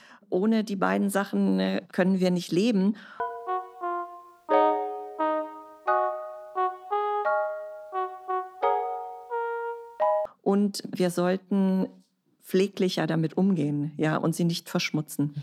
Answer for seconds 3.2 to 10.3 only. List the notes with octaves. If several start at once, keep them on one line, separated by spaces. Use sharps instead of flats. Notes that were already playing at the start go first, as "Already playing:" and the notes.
Already playing: A#4 F5 B5 F#6
F#4
F4
D#4 G#4 C#5 F#5
D#4
F#4 D#5 G#5 D#6 F#6
F#4
G#4
D#5 G#5 C#6 F6
F#4
F#4
G#4 A#4 C#5 F#5 A#5 D#6
A#4
D#5 G#5 B5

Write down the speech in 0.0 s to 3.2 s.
Ohne die beiden Sachen äh, können wir nicht leben.